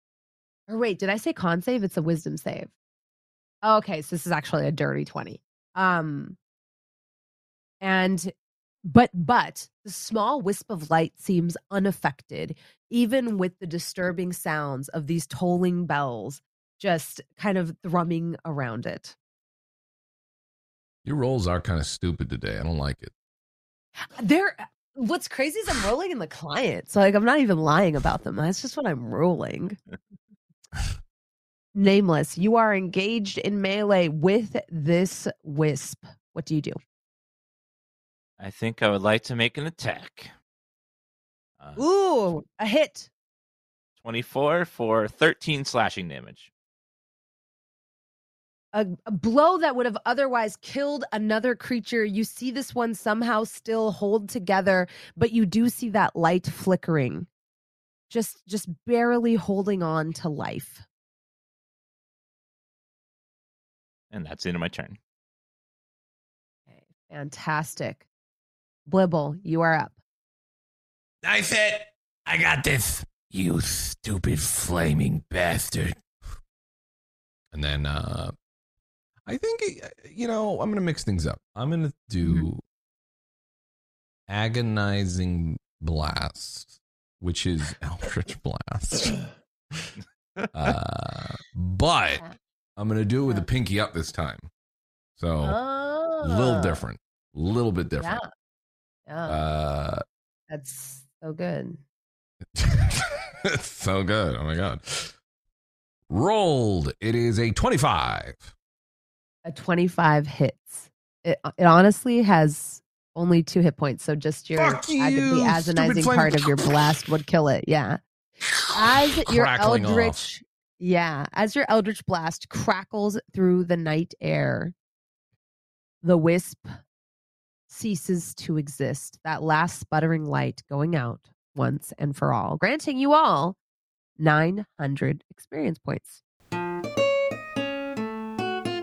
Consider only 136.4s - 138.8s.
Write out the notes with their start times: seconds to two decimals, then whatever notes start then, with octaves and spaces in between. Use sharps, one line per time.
136.52 F3
136.84 D5
136.97 C#5
137.31 D#5
137.56 C#4
137.97 A3
138.38 F#4
138.65 F4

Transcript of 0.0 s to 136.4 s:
or wait, did I say con save? It's a wisdom save. Okay, so this is actually a dirty 20. Um, and but but the small wisp of light seems unaffected even with the disturbing sounds of these tolling bells just kind of thrumming around it Your rolls are kind of stupid today. I don't like it. They're what's crazy is I'm rolling in the client. So like I'm not even lying about them. That's just what I'm rolling. Nameless, you are engaged in melee with this wisp. What do you do? I think I would like to make an attack. Uh, Ooh, a hit. 24 for 13 slashing damage. A, a blow that would have otherwise killed another creature. You see this one somehow still hold together, but you do see that light flickering. Just just barely holding on to life. And that's the end of my turn. Okay, fantastic. Blibble, you are up. Nice hit. I got this. You stupid flaming bastard. And then uh I think uh, you know, I'm going to mix things up. I'm going to do agonizing blast, which is Eldritch blast. uh but I'm going to do it with the pinky up this time. So Oh, a little different. A little bit different. Yeah. Uh That's so good. it's so good. Oh my god. Rolled. It is a 25. A 25 hits. It, it honestly has only two hit points. So just your Fuck you, the agonizing part of your blast would kill it. Yeah. As your Crackling off. eldritch, yeah, as your eldritch blast crackles through the night air, the wisp ceases to exist. That last sputtering light going out once and for all, granting you all 900 experience points,